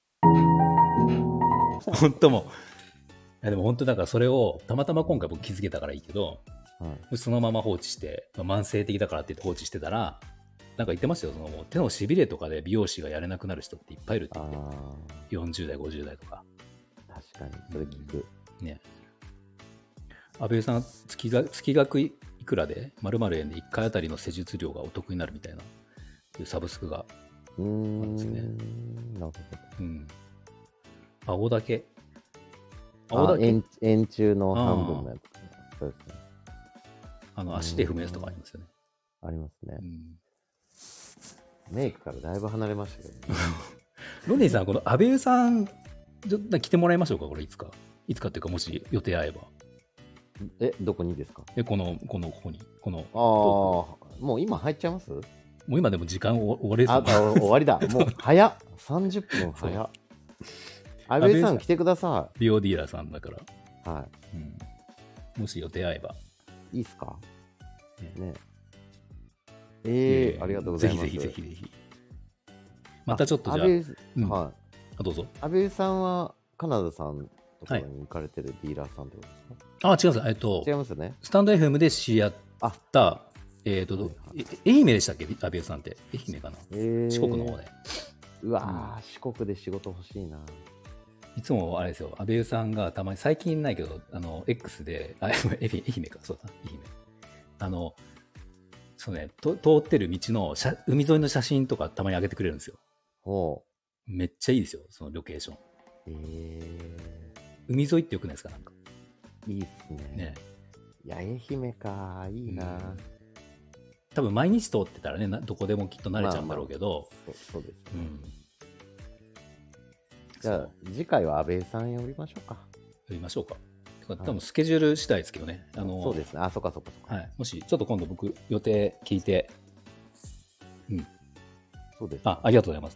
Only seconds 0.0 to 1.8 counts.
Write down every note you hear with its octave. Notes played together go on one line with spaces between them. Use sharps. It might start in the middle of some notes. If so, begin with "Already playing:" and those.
E2 C#3 E3 A#5
G5
A#5
E2 B2 A#3
A#5
B5
A#5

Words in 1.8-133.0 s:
本当もう。いやでも本当だからそれを、たまたま今回僕気づけたからいいけど、そのまま放置して、まあ慢性的だからって言って放置してたら、なんか言ってましたよ、そのもう手のしびれとかで美容師がやれなくなる人っていっぱいいるってあ 言って、40代、50代とか。ー確かにそれ聞く、ね。安倍さん、月が月額い くらで、〇〇円で1回あたりの施術料がお得になるみたいな、いうサブスクが、うーん。ですね。なるほうん。青だけ。ど青だけ。円柱の半分のやつ。そうですねあの、足で踏むやつとかありますよね。ありますねうん。メイクからだいぶ離れましたけど、ね、ロネーさん、この安倍さん、ちょっと来てもらいましょうか、これいつか。いつかっていうか、もし予定合えば。えどこにですか？で、この、この、ここに。この、ああもう今入っちゃいます？も う今でも時間終われあですよあ終わりだ もう早っ30分早っ 安倍さんん来てくださ美容ディーラーさんだから。いはうん。もし予定合えば。いいいっすか？ね。ねえー、ありがとうございます。ぜひぜひぜひぜひ。またちょっとじゃあ、うん。はい。あどうぞ。安倍さんはカナダさんとかに行かれてるディーラーさんってことですか、あ、違います。えっと違い、ますよね。スタンド FM で知り合っあ。た、えっと、え愛媛でしたっけ？安倍さんって。愛媛かな？えー、四国の方で。うわー、四国で仕事欲しいな。いつもあれですよ、安倍さんがたまに、最近ないけど、あの、X で、あ、愛媛か、そうだ、愛媛。あの、そうね、と通ってる道の写海沿いの写真とかたまに上げてくれるんですよ。ほめっちゃいいですよ、そのロケーション。うえ海沿いってよくないですか、なんか。ー、いいっすねね。いや愛媛かいいな、うん多分毎日通ってたらね、などこでもきっと慣れちゃうんだろうけど、そうそうですうん。じゃあ次回は安倍さん呼びましょうか呼びましょうか。多分スケジュール次第ですけどね。あのそうですねあそっかそっかそっか、はい。もし、ちょっと今度僕、予定聞いて、うん。そうですあ、ありがとうございます。